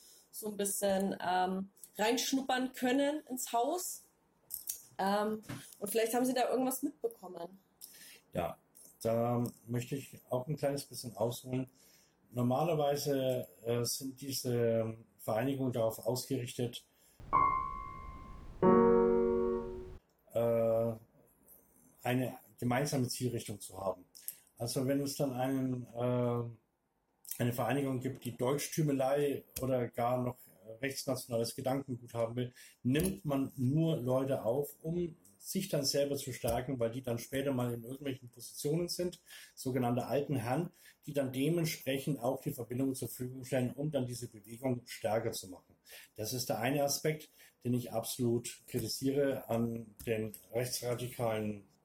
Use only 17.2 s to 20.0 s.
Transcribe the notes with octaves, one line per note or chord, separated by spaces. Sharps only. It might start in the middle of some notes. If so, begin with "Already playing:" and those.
C6 C#6
F#3 A#3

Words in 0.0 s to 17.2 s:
so ein bisschen ähm, reinschnuppern können ins Haus. Ähm, und vielleicht haben sie da irgendwas mitbekommen. Ja, da möchte ich auch ein kleines bisschen ausholen. Normalerweise äh, sind diese Vereinigungen darauf ausgerichtet,